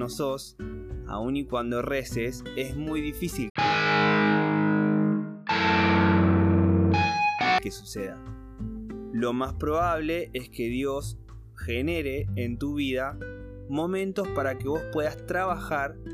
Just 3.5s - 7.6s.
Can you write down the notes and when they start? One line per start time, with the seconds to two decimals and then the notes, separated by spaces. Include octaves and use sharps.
3.58 D#3 G#3 D#4 G#5
5.49 F#2 E3 A3 A5
6.94 G#5
7.41 F#3 B3 D#4 F#5